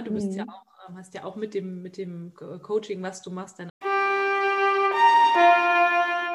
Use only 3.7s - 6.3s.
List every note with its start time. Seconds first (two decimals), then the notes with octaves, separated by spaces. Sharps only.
3.84 G4
4.93 A#5
5.37 F4